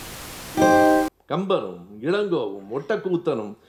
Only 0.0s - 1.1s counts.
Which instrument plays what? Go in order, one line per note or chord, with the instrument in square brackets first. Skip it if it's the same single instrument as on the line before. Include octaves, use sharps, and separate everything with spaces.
[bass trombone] D#4 [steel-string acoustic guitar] G4 C5